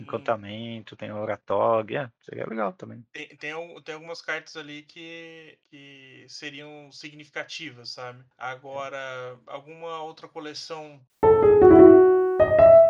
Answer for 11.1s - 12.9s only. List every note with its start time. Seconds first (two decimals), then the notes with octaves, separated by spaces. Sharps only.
11.23 A4
11.42 G#4
11.62 F#4
11.71 E4
11.79 F#4
12.40 D#5
12.59 E5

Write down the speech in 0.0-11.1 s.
encantamento, tem o Oratog. É, seria legal também. Tem, tem, tem algumas cartas ali que, que seriam significativas, sabe? Agora, alguma outra coleção.